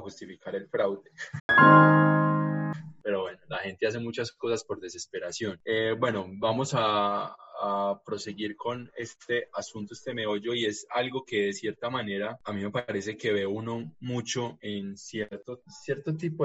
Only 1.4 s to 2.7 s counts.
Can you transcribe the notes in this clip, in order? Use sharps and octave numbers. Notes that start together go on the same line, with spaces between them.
G#6
D#3 G#3 C4 D#4 C6 F6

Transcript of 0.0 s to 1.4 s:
a justificar el fraude.